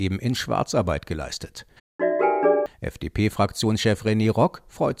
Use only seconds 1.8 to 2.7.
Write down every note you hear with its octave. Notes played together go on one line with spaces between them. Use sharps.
D#4 F#4 D5 E5
F#4 G4 A#4 B4 G5 G#5
D4 G#4 D5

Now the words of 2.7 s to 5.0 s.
FDP-Fraktionschef René Rock freut